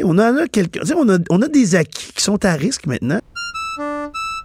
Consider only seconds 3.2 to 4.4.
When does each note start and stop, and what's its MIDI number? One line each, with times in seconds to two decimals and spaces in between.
3.36 3.50 89
3.54 3.75 88
3.78 4.05 62
4.14 4.39 88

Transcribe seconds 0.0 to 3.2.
On en a quelques, on a, on a des acquis qui sont à risque maintenant.